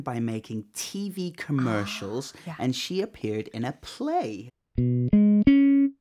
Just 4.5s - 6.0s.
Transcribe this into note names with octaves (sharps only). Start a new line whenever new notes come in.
B2
G#3
C#4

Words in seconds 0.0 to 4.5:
by making TV commercials yeah. and she appeared in a play